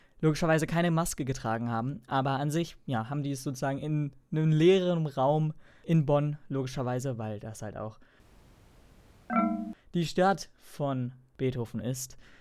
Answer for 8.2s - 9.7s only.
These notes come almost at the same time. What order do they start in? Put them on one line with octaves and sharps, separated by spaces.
A#3 G3 A3 D#4